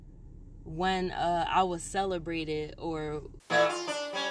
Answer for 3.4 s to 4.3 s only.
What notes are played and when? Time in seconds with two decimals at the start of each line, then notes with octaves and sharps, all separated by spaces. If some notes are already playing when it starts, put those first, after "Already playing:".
3.50 A#2 E3 A3
3.69 F4
3.87 D4
4.13 G3 C#4